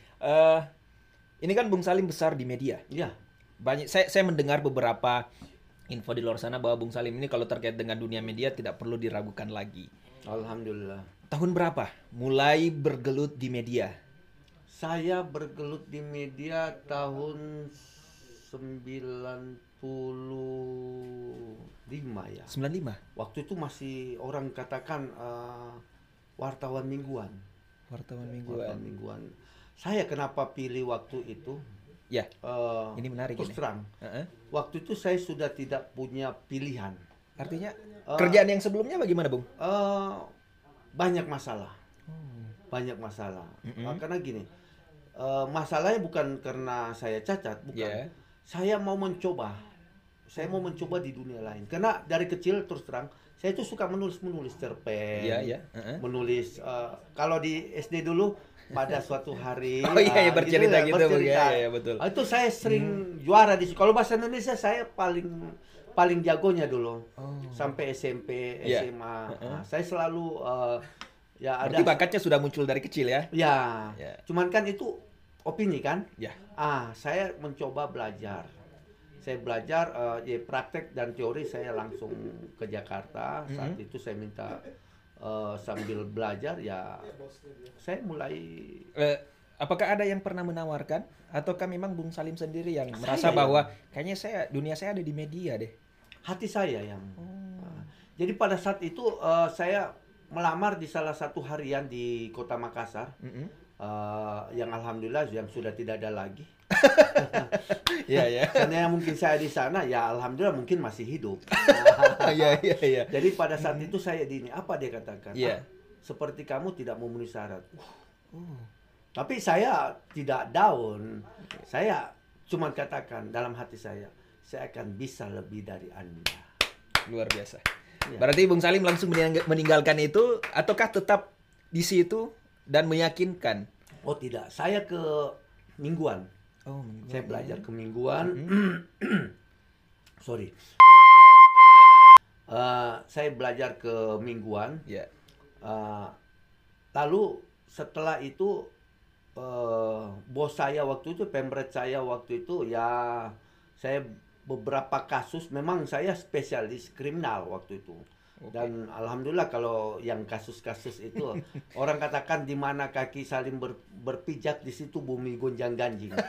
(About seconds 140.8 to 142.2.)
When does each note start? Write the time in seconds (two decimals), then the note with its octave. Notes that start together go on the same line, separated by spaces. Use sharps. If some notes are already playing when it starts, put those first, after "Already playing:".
Already playing: C6
141.55 C6